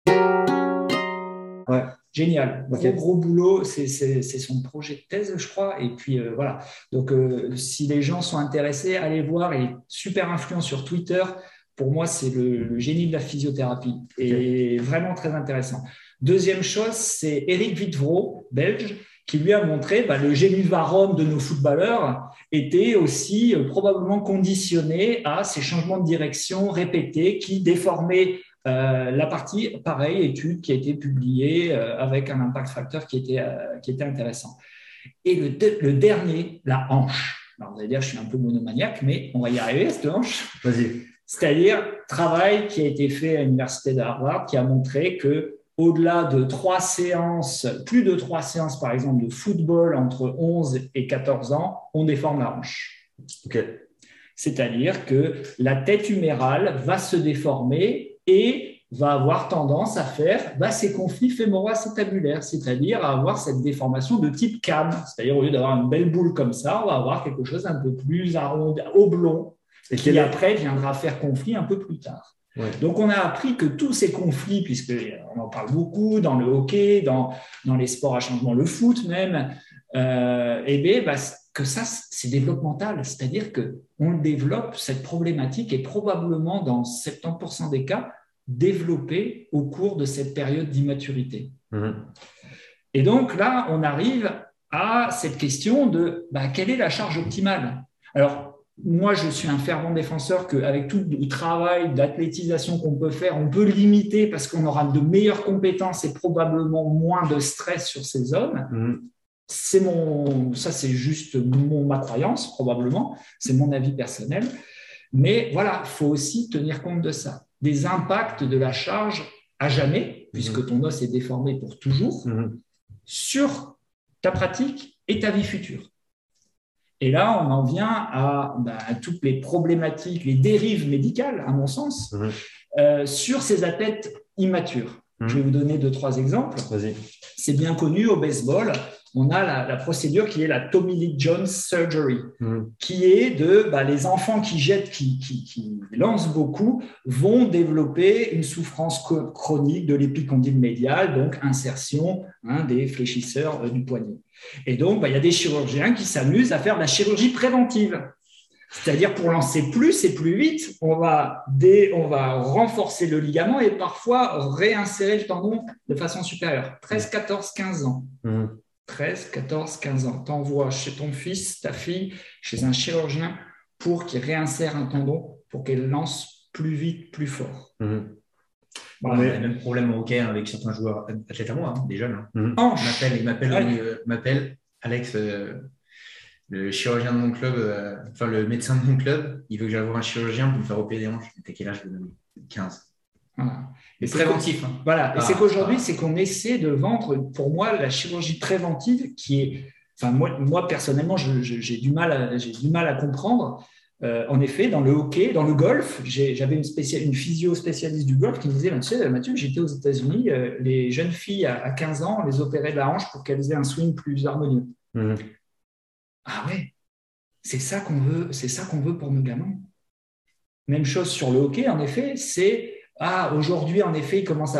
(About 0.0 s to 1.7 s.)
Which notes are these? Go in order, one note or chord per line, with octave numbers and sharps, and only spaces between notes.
F#3 G4 A#4
C#4
D#5 A#5 C6